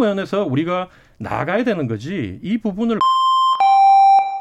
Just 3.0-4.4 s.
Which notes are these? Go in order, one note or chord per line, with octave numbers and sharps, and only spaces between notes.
C6
G5